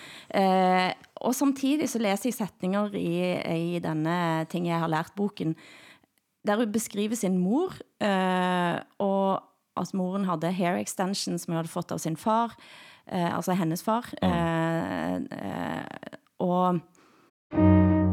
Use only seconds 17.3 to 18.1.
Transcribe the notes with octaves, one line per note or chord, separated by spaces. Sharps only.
F#2 D#4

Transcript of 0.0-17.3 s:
Eh, og samtidig så leser jeg setninger i, i denne ting jeg har lært boken, der hun beskriver sin mor, øh, og at moren hadde hair extensions, som hun hadde fått av sin far, eh, altså hennes far. Mm. eh, og